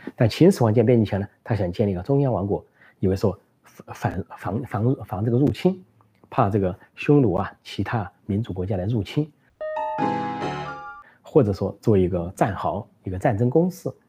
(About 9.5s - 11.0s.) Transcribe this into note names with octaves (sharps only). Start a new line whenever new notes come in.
D#5
A5 A#5
G#2 C3 E3 G#5
A1 D2 F#3
D6 F6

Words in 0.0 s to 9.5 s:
但秦始皇建边境墙呢，他想建立一个中央王国，以为说反防防防这个入侵，怕这个匈奴啊，其他民族国家来入侵，